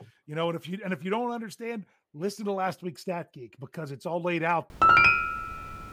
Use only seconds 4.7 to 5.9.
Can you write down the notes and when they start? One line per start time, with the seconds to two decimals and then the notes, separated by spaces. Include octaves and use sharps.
4.82 E6
4.89 F6
4.97 D7
5.04 D#7